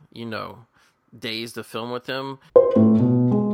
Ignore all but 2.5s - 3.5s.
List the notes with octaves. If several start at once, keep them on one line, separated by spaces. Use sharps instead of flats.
C5
A2
B2
G#3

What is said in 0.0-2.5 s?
you know, days to film with him.